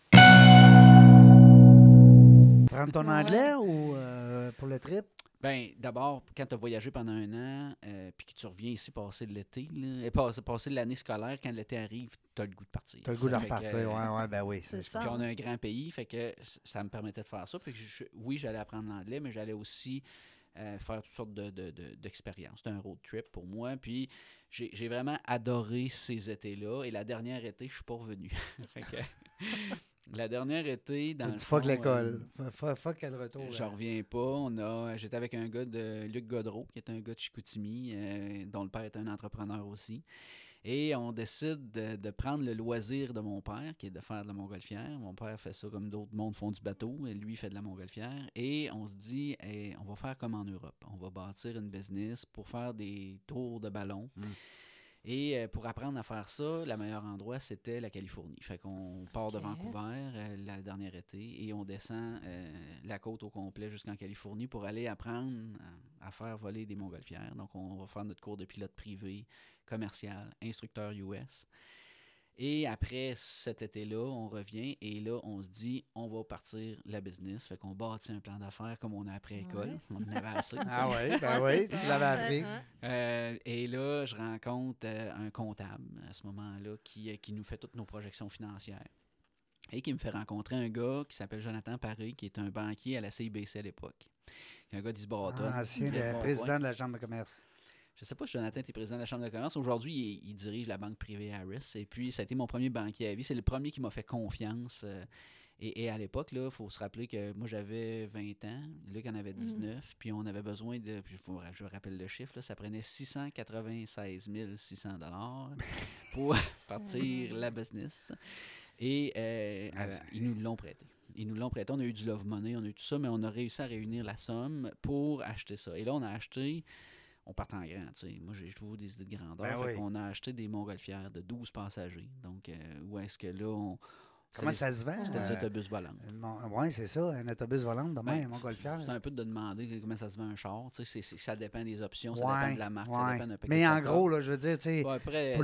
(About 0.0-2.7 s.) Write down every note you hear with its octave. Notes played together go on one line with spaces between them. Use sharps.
B1 F#5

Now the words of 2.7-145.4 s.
Prendre ton anglais ou euh, pour le trip? Ben, d'abord, quand tu as voyagé pendant un an, euh, puis que tu reviens ici passer l'été, là, et passer, passer l'année scolaire, quand l'été arrive, tu as le goût de partir. T'as le goût de Ça fait que, repartir. euh, Ouais, ouais, ben oui. C'est ça. Puis on a un grand pays, fait que ça me permettait de faire ça. Puis que je- oui, j'allais apprendre l'anglais, mais j'allais aussi euh, faire toutes sortes de- de- de- d'expériences. C'était un road trip pour moi. Puis j'ai vraiment adoré ces étés-là. Et la dernière été, je suis pas revenu. La dernière été, dans T'as le fuck l'école. euh, Fuck- Fuck, fuck le retour. J'en là. reviens pas. On a, j'étais avec un gars de Luc Godreau, qui est un gars de Chicoutimi, euh, dont le père est un entrepreneur aussi. Et on décide de, de prendre le loisir de mon père, qui est de faire de la montgolfière. Mon père fait ça comme d'autres mondes font du bateau, et lui fait de la montgolfière. Et on se dit, Hey, on va faire comme en Europe. On va bâtir une business pour faire des tours de ballon. Mm. Et euh, pour apprendre à faire ça, le meilleur endroit, c'était la Californie. Fait qu'on part de. Vancouver euh, la dernière été et on descend euh, la côte au complet jusqu'en Californie pour aller apprendre à, à faire voler des montgolfières. Donc, on va faire notre cours de pilote privé, commercial, instructeur US. Et après cet été-là, on revient et là, on se dit, on va partir la business. Fait qu'on bâtit un plan d'affaires comme on a après école. Ouais. On en avait assez. Ah ouais, ben Ouais, oui, tu l'avais appris. Euh, et là, je rencontre euh, un comptable à ce moment-là qui, euh, qui nous fait toutes nos projections financières. Et qui me fait rencontrer un gars qui s'appelle Jonathan Paré, qui est un banquier à la CIBC à l'époque. Un gars d'Isboroton. Ah, Ancien président de la Chambre de commerce. Je sais pas si Jonathan était président de la Chambre de commerce. Aujourd'hui, il, il dirige la banque privée Harris. Et puis, ça a été mon premier banquier à vie. C'est le premier qui m'a fait confiance. euh, et, et à l'époque, il faut se rappeler que moi, j'avais 20 ans. Luc en avait 19. Puis, on avait besoin de. Puis, je rappelle le chiffre. Là, ça prenait 696 600 pour partir la business. Et euh, Ah, euh, ils nous l'ont prêté. Ils nous l'ont prêté. On a eu du love money, on a eu tout ça, mais on a réussi à réunir la somme pour acheter ça. Et là, on a acheté. On part en grand, tu sais. Moi, j'ai toujours des idées de grandeur. Ben fait oui. qu'on a acheté des montgolfières de 12 passagers. Donc, euh, où est-ce que là, on. Comment ça se vend? C'était des euh, autobus volants. Oui, c'est ça, un autobus volant de Ben, même, mon golfière. C'est un peu de demander comment ça se vend un char. Tu sais, c'est- c'est- ça dépend des options, ça Ouais, dépend de la marque, ça dépend d'un paquet Mais en gros, là, je veux dire, tu sais, Bon, après, pour